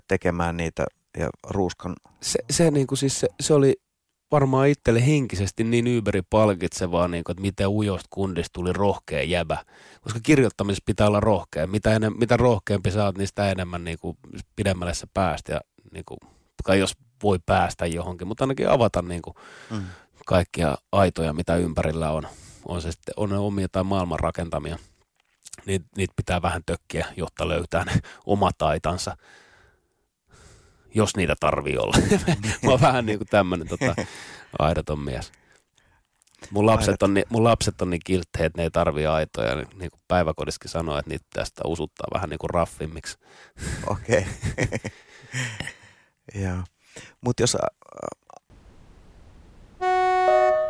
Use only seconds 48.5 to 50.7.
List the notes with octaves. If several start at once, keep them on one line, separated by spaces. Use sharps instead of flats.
F#4
D#5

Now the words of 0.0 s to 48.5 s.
tekemään niitä ja ruuskan, Se, se, niin kuin siis se, se oli varmaan itselle henkisesti niin yberi palkitsevaa, niin kuin, että miten ujosta kundista tuli rohkea jäbä. Koska kirjoittamisessa pitää olla rohkea. Mitä, enem, mitä rohkeampi oot, niin sitä enemmän niin kuin, pidemmälle sä pääst. Ja, niin kuin, kai jos voi päästä johonkin, mutta ainakin avata niin kuin, mm. kaikkia aitoja, mitä ympärillä on. On se sitten on ne omia tai maailman rakentamia. Niit, niitä pitää vähän tökkiä, jotta löytää ne omat aitansa, jos niitä tarvii olla. Mä oon vähän niin kuin tämmöinen tota, aidoton mies. Mun lapset, on, ni- mun lapset on niin kilttejä, että ne ei tarvii aitoja. Niin, niin kuin päiväkodissakin sanoo, että niitä tästä usuttaa vähän niin kuin raffimmiksi. okei. Joo. Mutta jos äh,